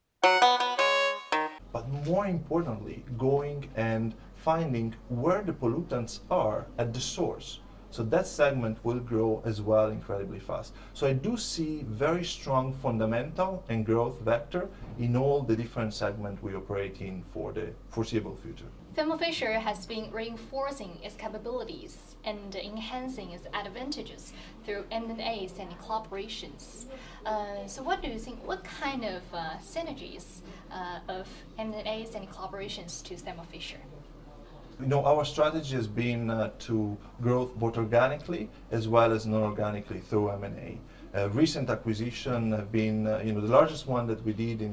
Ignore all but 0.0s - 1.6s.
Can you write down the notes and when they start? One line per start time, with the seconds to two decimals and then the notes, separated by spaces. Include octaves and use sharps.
0.24 F#3 F#5
0.42 B3
0.60 B3
0.79 G#3 C#5
1.32 D#3